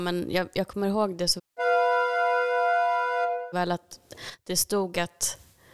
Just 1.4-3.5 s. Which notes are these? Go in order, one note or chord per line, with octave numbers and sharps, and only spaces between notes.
B4 F5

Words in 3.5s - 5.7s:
väl att det stod att